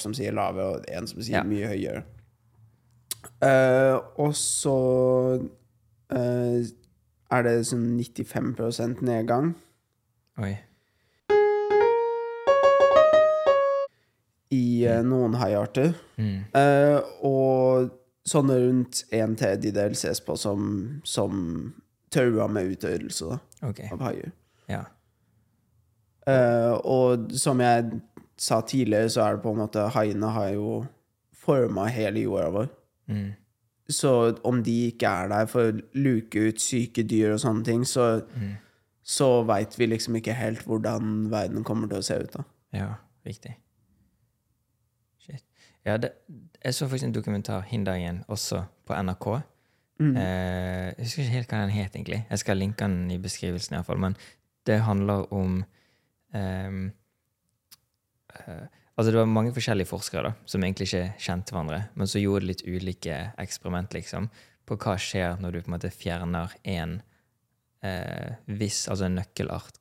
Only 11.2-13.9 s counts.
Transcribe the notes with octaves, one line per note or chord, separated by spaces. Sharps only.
G#4
G#4
A#4
C#5
C#5
C#5
C#5
D#5
D#5
C#5